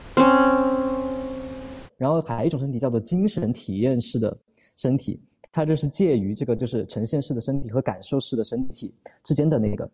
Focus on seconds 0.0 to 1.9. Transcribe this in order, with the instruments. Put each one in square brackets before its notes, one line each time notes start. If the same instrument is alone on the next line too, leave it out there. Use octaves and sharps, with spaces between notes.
[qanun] C4 C#4